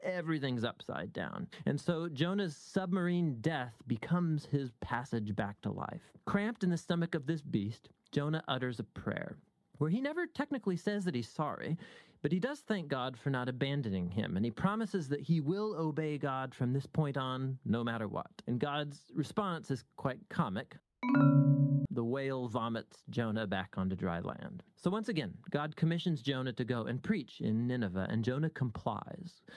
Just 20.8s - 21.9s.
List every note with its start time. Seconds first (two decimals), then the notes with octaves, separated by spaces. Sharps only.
21.03 B3
21.09 C#4
21.15 D3
21.20 C#3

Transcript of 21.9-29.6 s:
The whale vomits Jonah back onto dry land. So once again, God commissions Jonah to go and preach in Nineveh, and Jonah complies.